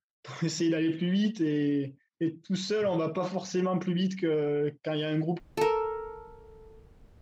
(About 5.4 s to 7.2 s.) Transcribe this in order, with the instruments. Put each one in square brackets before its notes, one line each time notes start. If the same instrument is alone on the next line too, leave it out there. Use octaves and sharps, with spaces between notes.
[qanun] A4 A#4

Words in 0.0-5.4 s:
pour essayer d'aller plus vite et, tout seul, on va pas forcément plus vite que quand il y a un groupe